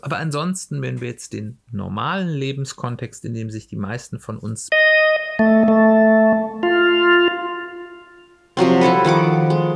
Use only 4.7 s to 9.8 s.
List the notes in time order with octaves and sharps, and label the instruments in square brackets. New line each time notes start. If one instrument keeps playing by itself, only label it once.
[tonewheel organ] D#5
A3
A3
F4
[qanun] C3 F3 F#3 C4
G3 E4 A4 B4
D#3 F3 F#5 D6
G#3